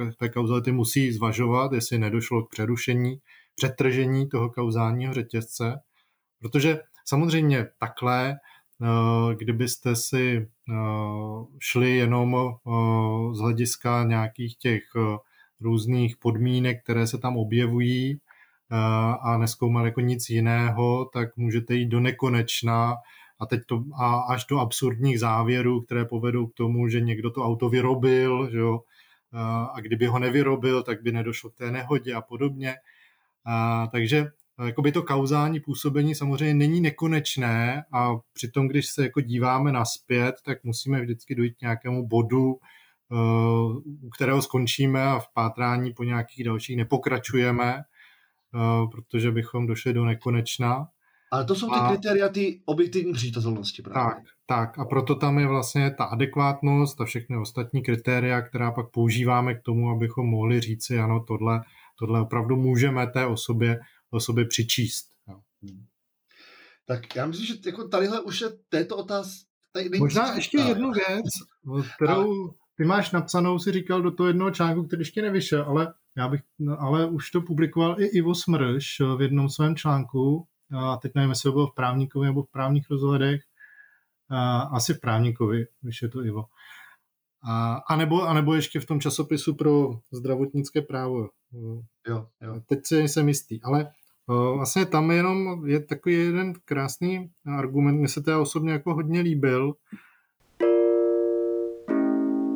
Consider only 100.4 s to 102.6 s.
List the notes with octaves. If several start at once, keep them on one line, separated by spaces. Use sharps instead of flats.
F4 A#4 D5
A3 C#4 E4 G4